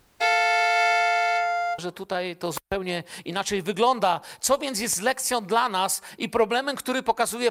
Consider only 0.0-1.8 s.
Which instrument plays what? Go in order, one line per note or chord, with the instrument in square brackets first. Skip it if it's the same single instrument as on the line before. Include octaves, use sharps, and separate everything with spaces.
[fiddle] A4 [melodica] F5